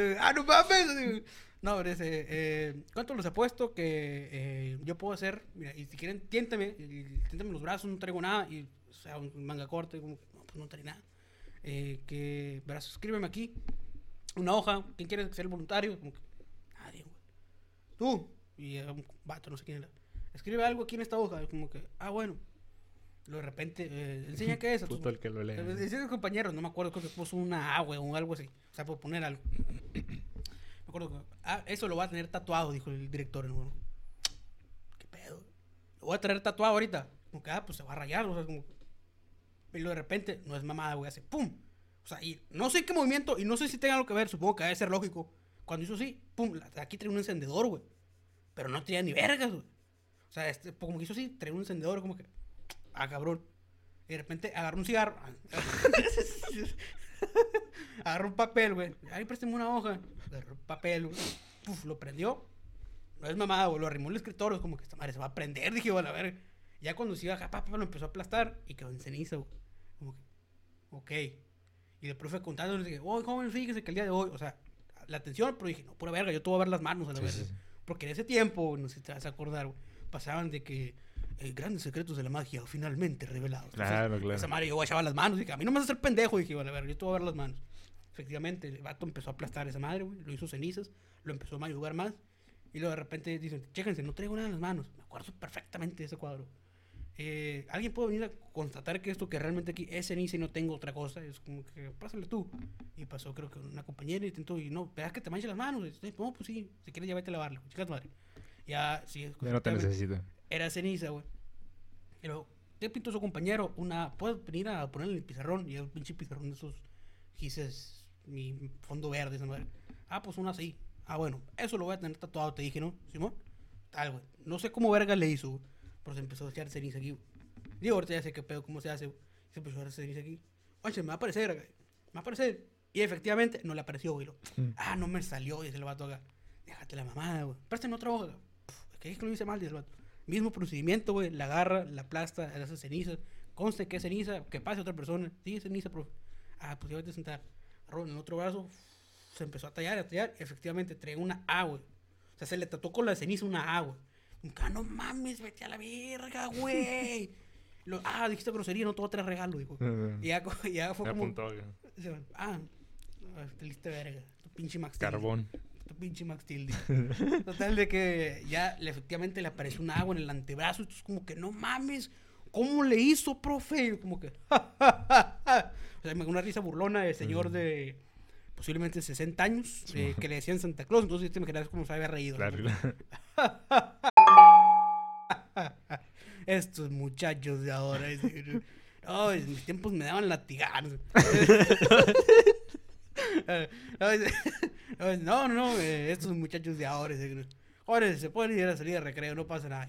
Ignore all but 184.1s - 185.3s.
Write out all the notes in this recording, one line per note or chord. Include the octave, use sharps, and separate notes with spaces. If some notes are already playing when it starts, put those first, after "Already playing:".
A5
D6
G#5